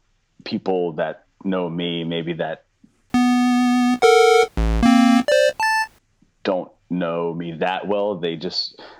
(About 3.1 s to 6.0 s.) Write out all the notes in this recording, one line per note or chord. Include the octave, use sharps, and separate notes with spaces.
B3
A4 A#4 F#5
A1
A#3 C4
C5 D5
A5 A6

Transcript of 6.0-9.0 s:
don't know me that well, they just